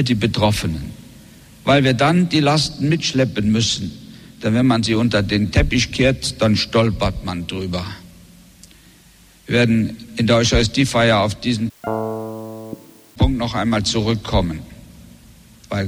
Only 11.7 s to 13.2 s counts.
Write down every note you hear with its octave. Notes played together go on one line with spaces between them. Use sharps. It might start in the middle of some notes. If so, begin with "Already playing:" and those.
A2 F5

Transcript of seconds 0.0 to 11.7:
die Betroffenen, weil wir dann die Lasten mitschleppen müssen. Denn wenn man sie unter den Teppich kehrt, dann stolpert man drüber. Wir werden in der Eucharistiefeier auf diesen